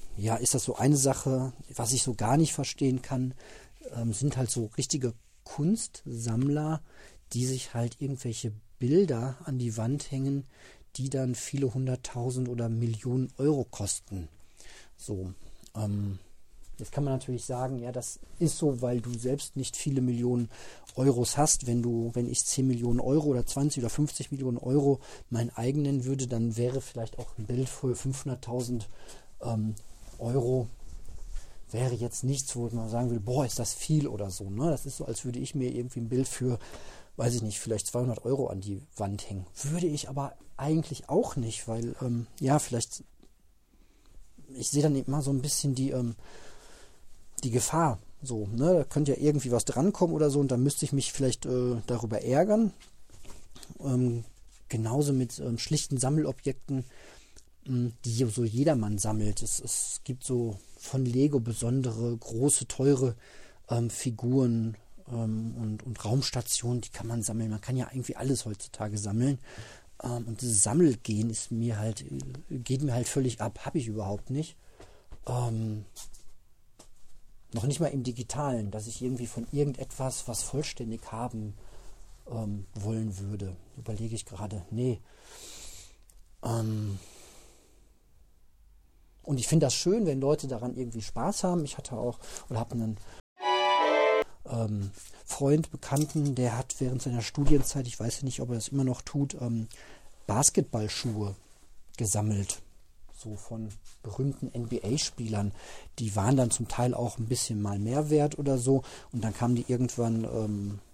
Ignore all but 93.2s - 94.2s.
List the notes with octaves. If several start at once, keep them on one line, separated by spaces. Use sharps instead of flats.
F#4 D5 G#5 B5
D#4 A4 C5 D5 E5